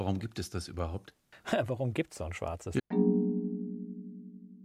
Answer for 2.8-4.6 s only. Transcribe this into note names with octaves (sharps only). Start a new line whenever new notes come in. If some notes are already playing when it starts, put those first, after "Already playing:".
F#3 G3 A#3 B3 D4 G#4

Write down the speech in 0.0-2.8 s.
warum gibt es das überhaupt? warum gibt es so ein schwarzes Loch?